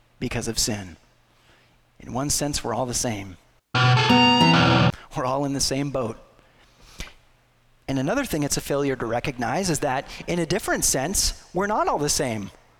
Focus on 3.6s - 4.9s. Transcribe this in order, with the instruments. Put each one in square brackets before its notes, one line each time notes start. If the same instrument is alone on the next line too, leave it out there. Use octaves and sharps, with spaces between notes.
[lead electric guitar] B2
G#4 A4
[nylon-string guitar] B3 [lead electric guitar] A#5
[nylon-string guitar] E3 C4
[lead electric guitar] B1 E2